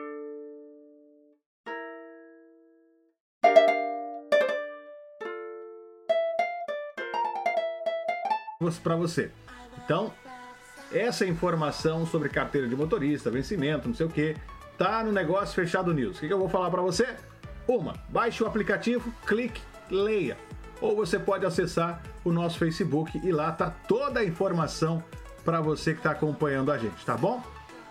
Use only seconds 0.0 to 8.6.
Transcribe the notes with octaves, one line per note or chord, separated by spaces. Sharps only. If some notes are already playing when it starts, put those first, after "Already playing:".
Already playing: D4 A4
E4 A#4
D4 G4 A#4 F5
E5
F5
D5
C5
D5
F4 A4
E5
F5
D5
F4 A#4 C5
A#5
A5
G5
F5
E5
E5
F5
G5
A5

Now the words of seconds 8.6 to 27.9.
para você. Então, essa informação sobre carteira de motorista, vencimento, não sei o que, tá no Negócio Fechado News. O que, que eu vou falar para você? Uma, baixe o aplicativo, clique, leia. Ou você pode acessar o nosso Facebook e lá tá toda a informação para você que está acompanhando a gente, tá bom?